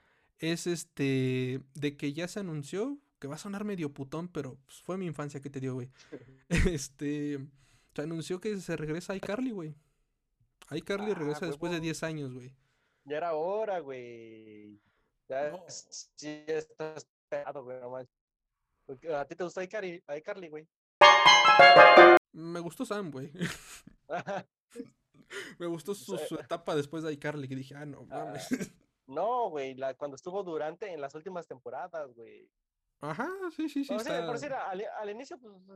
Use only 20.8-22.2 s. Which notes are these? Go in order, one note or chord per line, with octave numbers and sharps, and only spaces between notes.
D5 G#5 A#5 C6 C#6
G#5 B5 C6
G#5 E6
C#5 F5
C5 D5 D#5 F5 G#5
F4 C5 D5 D#5 F#5 D6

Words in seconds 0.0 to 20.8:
Es este. De que ya se anunció que va a sonar medio putón, pero pues, fue mi infancia que te dio, güey. este, se anunció que se regresa a iCarly, güey. iCarly Ah, regresa después de huevo. 10 años, güey. Ya era hora, güey. Ya No. sí estás pegado, güey, no manches. A ti te iCarly, iCarly, güey.